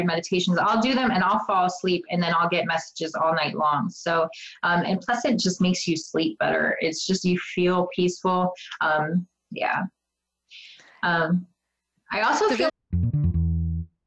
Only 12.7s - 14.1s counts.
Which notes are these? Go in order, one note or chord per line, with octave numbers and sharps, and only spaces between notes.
F2
A#2
D3
F2
E2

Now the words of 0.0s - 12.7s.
meditations. I'll do them and I'll fall asleep and then I'll get messages all night long. So, um, and plus it just makes you sleep better. It's just you feel peaceful. Um, yeah. Um, I also feel